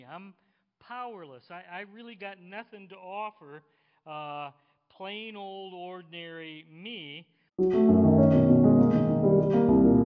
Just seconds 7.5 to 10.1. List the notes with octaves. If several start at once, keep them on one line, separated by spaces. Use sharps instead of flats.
F#3
A3
F#2
D#3
C#4
B2
B2
G#3
A#3
D#3
D#3
G3
G3
A#3
C2
A#2